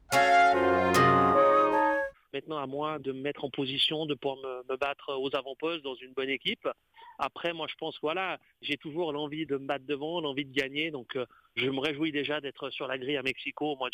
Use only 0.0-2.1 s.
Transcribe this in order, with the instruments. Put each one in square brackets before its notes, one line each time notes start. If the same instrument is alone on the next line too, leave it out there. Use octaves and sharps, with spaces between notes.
[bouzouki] A3 C#4 F#4 [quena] C#5 [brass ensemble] F5
[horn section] F#2 [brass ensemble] F4 [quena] C5
[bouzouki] C3 F3 G#3 [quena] D#6
[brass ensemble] D#4 [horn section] C#5
[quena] C#5 [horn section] A5